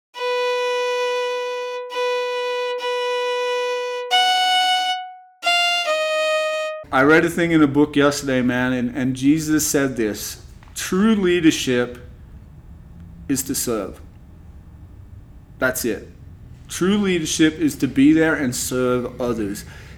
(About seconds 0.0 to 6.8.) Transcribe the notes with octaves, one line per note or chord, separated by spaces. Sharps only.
B4
B4
B4
F#5
F5
D#5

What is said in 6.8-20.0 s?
I read a thing in a book yesterday, man, and, and Jesus said this true leadership is to serve. That's it. True leadership is to be there and serve others.